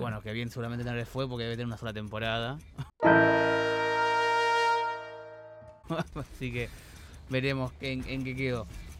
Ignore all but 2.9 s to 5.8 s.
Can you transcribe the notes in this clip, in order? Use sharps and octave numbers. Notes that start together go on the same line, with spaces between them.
A1 E4 A#4 D#5 A5 A#5 G6